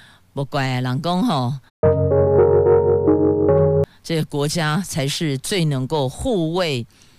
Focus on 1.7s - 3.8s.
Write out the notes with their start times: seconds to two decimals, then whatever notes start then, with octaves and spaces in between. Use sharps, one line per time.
1.83 F#2 C#3 A#4 D#5
2.11 G#4 C#5
2.27 G#4
2.38 F#4 A#4
2.66 F#4 A#4
3.07 D#4 G#4
3.48 F#2 D#3 G#4 C#5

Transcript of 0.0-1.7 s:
不怪老公吼，